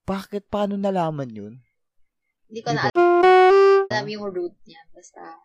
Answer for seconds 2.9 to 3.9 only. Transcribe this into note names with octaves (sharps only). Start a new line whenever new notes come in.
F4
F#4
G4